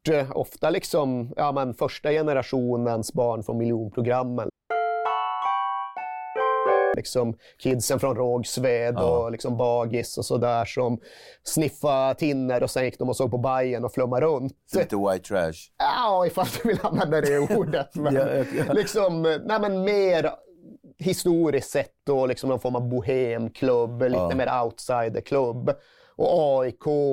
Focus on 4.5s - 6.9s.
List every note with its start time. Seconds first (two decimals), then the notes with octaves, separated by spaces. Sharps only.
4.70 A4 F5 F6
5.05 F#5 A5 B5 C#6 E6
5.42 G5 B5 C#6
5.97 F#5 A5
6.36 A4 C5 G5 C6
6.66 G4 B4 C#5 D5 F#5 G5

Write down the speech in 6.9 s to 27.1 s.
Liksom kidsen från Rågsved ja. och liksom Bagis och sådär som sniffade tinner och sen gick de och såg på Bajen och flummade runt. Lite white trash. Ja, ifall du vill använda det ordet. Men, ja, ja. Liksom, nej, men mer historiskt sett då liksom någon form av bohemklubb, lite mer outsiderklubb. Och AIK